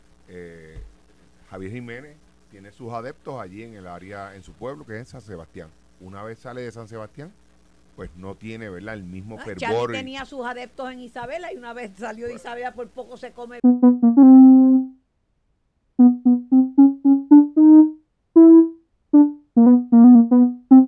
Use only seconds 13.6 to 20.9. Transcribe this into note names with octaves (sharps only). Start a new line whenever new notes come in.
B3
B3
A#3
C#4
C4
B3
B3
C4
C#4
C#4
D4
D#4
E4
D4
A#3
B3
A#3
B3
A#3
B3
C4